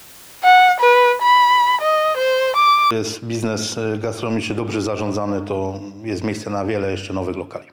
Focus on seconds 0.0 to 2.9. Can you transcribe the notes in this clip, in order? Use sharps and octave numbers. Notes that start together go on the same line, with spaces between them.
F#5
B4
B5
D#5
C5
D6